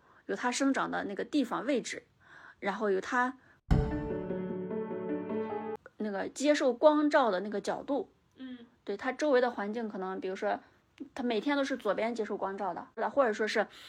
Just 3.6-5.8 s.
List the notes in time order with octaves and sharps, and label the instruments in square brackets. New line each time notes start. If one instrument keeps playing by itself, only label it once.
[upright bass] D3 [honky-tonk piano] A3
[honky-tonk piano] D4
F#3
F#3
F#3
A3
F#3
D4
A3
G#4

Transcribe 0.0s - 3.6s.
有它生长的那个地方位置，然后有它